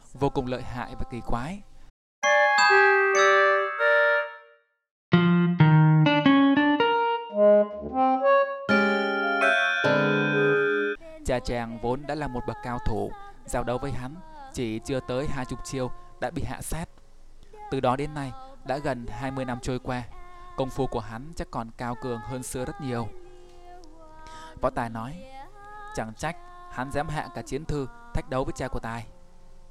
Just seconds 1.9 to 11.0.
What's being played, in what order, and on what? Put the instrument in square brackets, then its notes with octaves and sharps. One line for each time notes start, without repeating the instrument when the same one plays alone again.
[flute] D5 [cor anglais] G#5 [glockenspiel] C#6 C7
[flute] B5 [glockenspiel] D#6 G6 E7
[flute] G4
[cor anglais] D5 [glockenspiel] E6 G#6 C#7
[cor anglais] A#4 [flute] D5
[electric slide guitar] F3
D#3
D4
C#4
D4
A#4
[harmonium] G#3
D2
C4
C#5
[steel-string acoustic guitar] G#3 C#4 G4 [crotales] F6 A6 D7
[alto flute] F5
[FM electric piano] C#5 E5 C#6 [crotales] F#6 G6 D#7
[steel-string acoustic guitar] D3 B3 C4 [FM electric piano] G#3 D4 [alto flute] G#4
[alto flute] G#4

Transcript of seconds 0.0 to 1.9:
vô cùng lợi hại và kỳ quái.